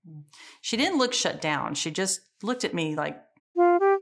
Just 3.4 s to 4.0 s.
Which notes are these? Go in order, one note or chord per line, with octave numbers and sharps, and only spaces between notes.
F4
G4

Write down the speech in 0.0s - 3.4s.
Mm. She didn't look shut down. She just looked at me like,